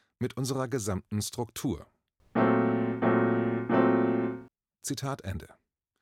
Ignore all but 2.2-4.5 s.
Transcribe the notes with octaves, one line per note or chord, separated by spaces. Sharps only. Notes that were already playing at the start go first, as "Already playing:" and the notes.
A#2 F#3 A3 C4
A#2 F#3 A3 C4
A#2 F#3 A3 C4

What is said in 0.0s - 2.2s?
mit unserer gesamten Struktur.